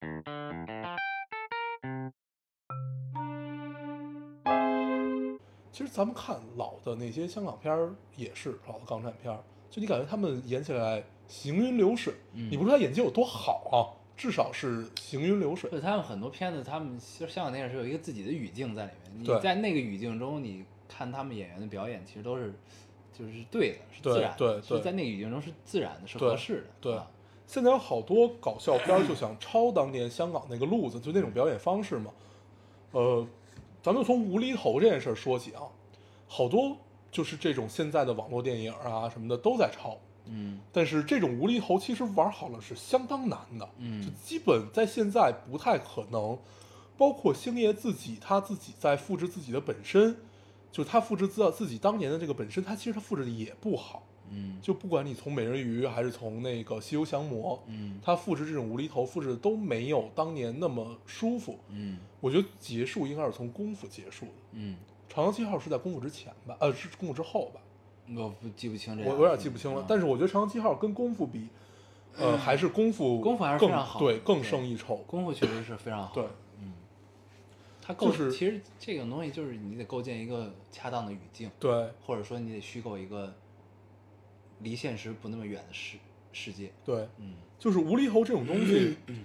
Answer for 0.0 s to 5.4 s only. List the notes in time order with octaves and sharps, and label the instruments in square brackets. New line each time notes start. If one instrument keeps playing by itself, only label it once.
[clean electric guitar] D#2
D3
E2
A2
F3
G5
A4
A#4
C3
[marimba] C3
[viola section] D4 [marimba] A#5
[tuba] C4 [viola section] G#4 C5 [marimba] D#5 G5 D6 [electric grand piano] E5 G#5